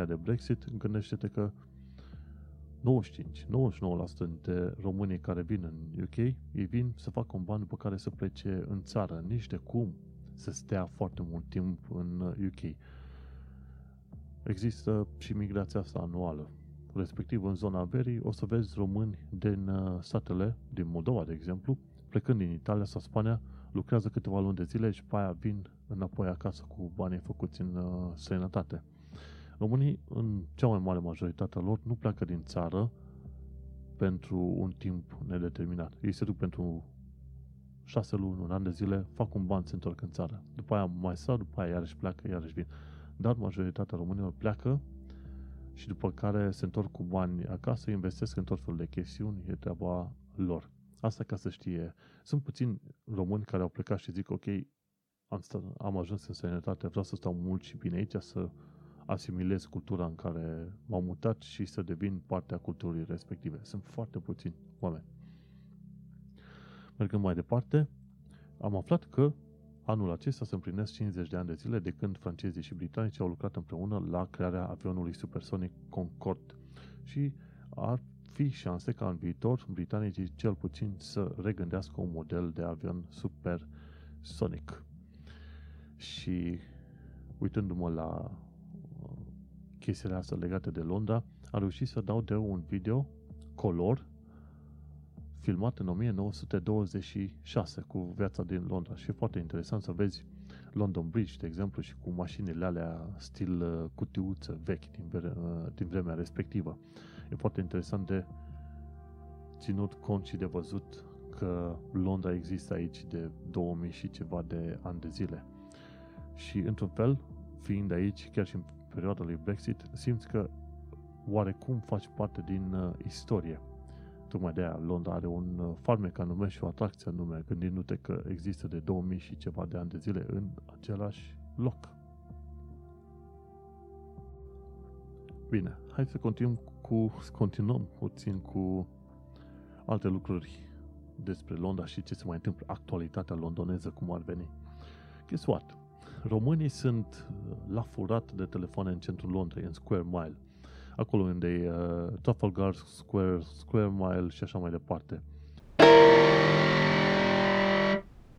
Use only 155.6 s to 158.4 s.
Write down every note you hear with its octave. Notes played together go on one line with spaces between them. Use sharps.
G3 E4 F4 A#4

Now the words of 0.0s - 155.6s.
de Brexit, gândește-te că 95, 99% dintre românii care vin în UK, ei vin să facă un ban după care să plece în țară. Nici de cum să stea foarte mult timp în UK. Există și migrația asta anuală. Respectiv, în zona verii, o să vezi români din uh, statele, din Moldova, de exemplu, plecând din Italia sau Spania, lucrează câteva luni de zile și pe aia vin înapoi acasă cu banii făcuți în uh, sănătate. Românii, în cea mai mare majoritate a lor, nu pleacă din țară pentru un timp nedeterminat. Ei se duc pentru șase luni, un an de zile, fac un ban, se întorc în țară. După aia mai stau, după aia iarăși pleacă, iarăși vin. Dar majoritatea românilor pleacă și după care se întorc cu bani acasă, investesc în tot felul de chestiuni, e treaba lor. Asta ca să știe. Sunt puțini români care au plecat și zic, ok, am, stat, am ajuns în sănătate, vreau să stau mult și bine aici, să asimilez cultura în care m-am mutat și să devin parte a culturii respective. Sunt foarte puțini oameni. Mergând mai departe, am aflat că anul acesta se împlinesc 50 de ani de zile de când francezii și britanici au lucrat împreună la crearea avionului supersonic Concorde și ar fi șanse ca în viitor britanicii cel puțin să regândească un model de avion supersonic. Și uitându-mă la chestiile astea legate de Londra, a reușit să dau de un video color filmat în 1926 cu viața din Londra și e foarte interesant să vezi London Bridge, de exemplu, și cu mașinile alea stil uh, cutiuță vechi din, vre- uh, din vremea respectivă. E foarte interesant de ținut cont și de văzut că Londra există aici de 2000 și ceva de ani de zile. Și, într-un fel, fiind aici, chiar și în perioada lui Brexit, simți că oarecum faci parte din uh, istorie. Tocmai de aia Londra are un uh, farmec anume și o atracție anume, gândindu-te că există de 2000 și ceva de ani de zile în același loc. Bine, hai să continuăm cu, continuăm puțin cu alte lucruri despre Londra și ce se mai întâmplă, actualitatea londoneză, cum ar veni. Guess what? Românii sunt uh, la furat de telefoane în centrul Londrei, în Square Mile. Acolo unde e uh, Trafalgar Square, Square Mile și așa mai departe.